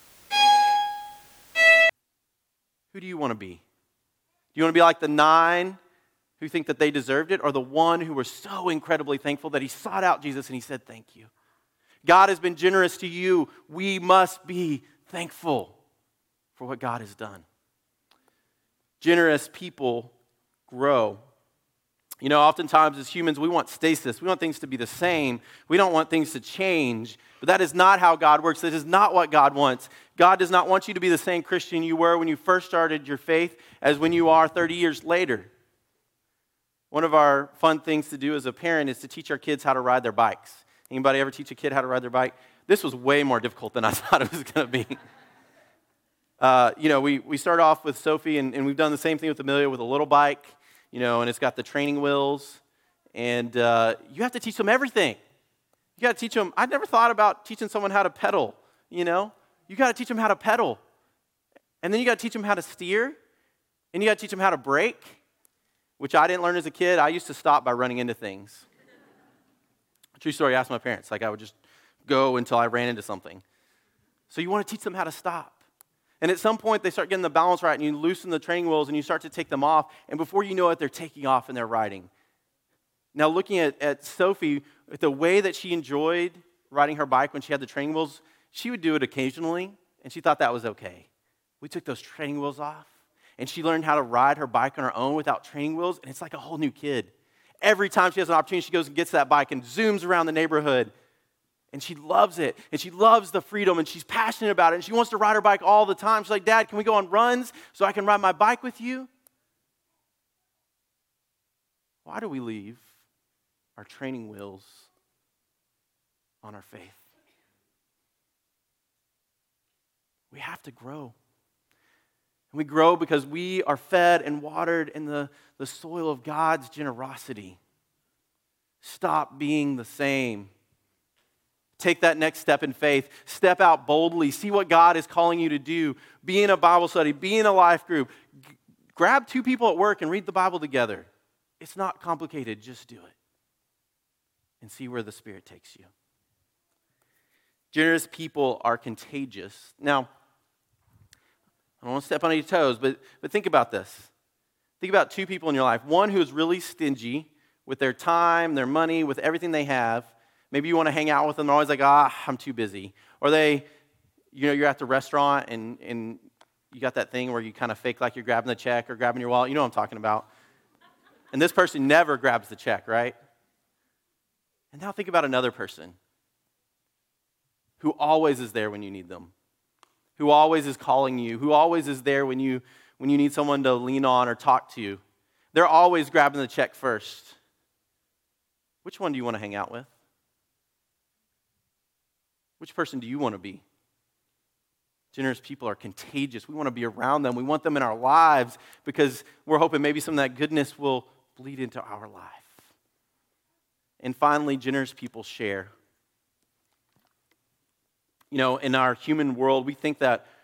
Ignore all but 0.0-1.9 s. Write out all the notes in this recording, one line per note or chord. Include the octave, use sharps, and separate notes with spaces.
G#5
E5